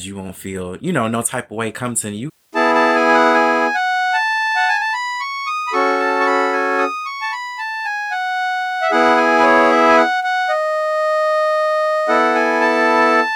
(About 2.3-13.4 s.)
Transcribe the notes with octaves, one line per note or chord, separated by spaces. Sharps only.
B3 E4 G#4 A5
A5
G#5
F#5
G#5
F#5
A5
F#5
G#5
A5
B5
C#6
D#6
B5
C#4 F#4 A4 C#6
A5
C#6
B5
G#5
D#6
C#6
A5
B5
A5
G#5
F#5
E5
B3 E4 G#4 F#5
G#5
B4
C#5
E5
G#5
F#5
F#5
D#5
B3 E4 A4 F#5
G#5
A5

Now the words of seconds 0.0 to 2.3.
You won't feel, you know, no type of way comes to you.